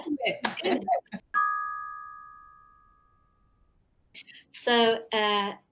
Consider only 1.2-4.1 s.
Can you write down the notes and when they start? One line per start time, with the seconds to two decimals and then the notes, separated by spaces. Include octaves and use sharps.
1.34 D6 D#6 G#6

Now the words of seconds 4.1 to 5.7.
so, uh,